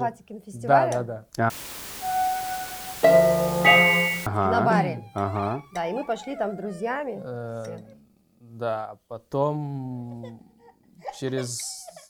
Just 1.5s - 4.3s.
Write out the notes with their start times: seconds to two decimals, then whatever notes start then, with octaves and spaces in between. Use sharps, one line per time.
2.02 F#5
3.03 D2 F3 A#4 E5
3.65 G#4 C5 F5 B6 C#7 F7